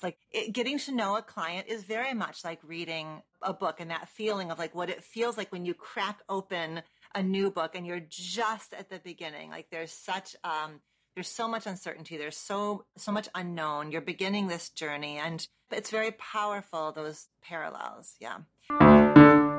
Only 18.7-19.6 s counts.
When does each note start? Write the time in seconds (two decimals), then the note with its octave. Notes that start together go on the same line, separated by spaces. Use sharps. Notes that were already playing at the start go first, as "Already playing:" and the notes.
Already playing: D4
18.80 D2
19.16 D3